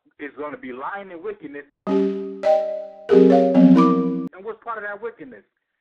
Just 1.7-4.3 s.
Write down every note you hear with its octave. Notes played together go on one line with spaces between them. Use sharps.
G3 C#4 G4
D5 D#5 G5
F#3 C4 G4 G#4 A#4
C#5 F5
F3 F#3 B3 C4
E4 A#4 B5 D6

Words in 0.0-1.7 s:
is going to be lying in wickedness.